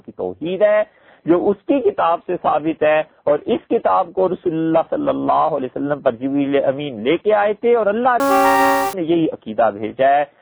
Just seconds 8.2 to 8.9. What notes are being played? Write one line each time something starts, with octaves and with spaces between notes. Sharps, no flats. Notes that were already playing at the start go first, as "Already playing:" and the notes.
Already playing: C#4
G4
A#5
C#4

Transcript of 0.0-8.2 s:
کی توحید ہے، جو اس کی کتاب سے ثابت ہے اور اس کتاب کو رسول اللہ صلی اللہ علیہ وسلم پر جبیل امین لے کے آئے تھے اور اللہ